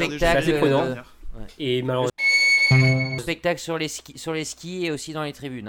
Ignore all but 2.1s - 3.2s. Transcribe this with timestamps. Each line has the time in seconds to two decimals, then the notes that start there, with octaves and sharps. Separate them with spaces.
2.21 C#7
2.71 C3